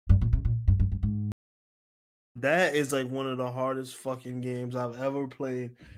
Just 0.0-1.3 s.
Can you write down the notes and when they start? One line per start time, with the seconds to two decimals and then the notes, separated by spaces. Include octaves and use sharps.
0.09 G2
0.21 A#2
0.33 C3
0.45 A#2
0.68 G2
0.80 G2
0.92 G2
1.03 G#2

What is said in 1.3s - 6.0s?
That is like one of the hardest fucking games I've ever played.